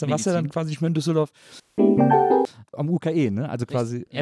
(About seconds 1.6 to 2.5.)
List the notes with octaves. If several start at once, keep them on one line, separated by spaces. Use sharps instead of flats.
G#3 A#3 B3 D4 E4 G4
C#3 A#3 C4 D5 G5
G4 A4 F#5 G5 A5 G6
C4 G4 G#4 A#4 B4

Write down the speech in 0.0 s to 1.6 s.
Dann warst du ja Medizin. dann quasi nicht mehr in Düsseldorf